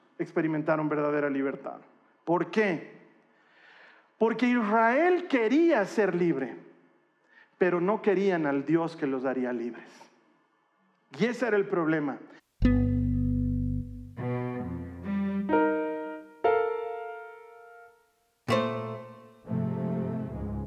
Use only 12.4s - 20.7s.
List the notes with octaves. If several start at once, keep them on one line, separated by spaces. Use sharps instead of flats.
G1 B3
B2
F2
G3
D#4 A#4
A4 A#4 F5
A#2 A3 C5
G#2 C3 F3 A3
C#2 G#2 G#3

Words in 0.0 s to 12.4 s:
experimentaron verdadera libertad. ¿Por qué? Porque Israel quería ser libre, pero no querían al Dios que los daría libres. Y ese era el problema.